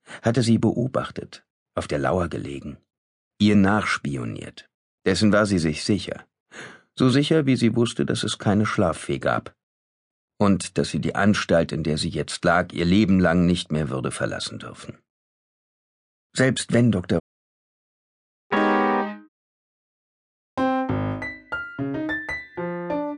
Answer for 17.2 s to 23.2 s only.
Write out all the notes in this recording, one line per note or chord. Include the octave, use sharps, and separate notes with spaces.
G#3 B3 D#4 G4 A#4 C#5
C4
G#1
B6
F6
C#3
D#4
A6
B6
F3
D4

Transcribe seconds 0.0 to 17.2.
hatte sie beobachtet, auf der Lauer gelegen, ihr nachspioniert, dessen war sie sich sicher so sicher wie sie wusste, dass es keine Schlaffee gab und dass sie die Anstalt, in der sie jetzt lag, ihr Leben lang nicht mehr würde verlassen dürfen. Selbst wenn Dr.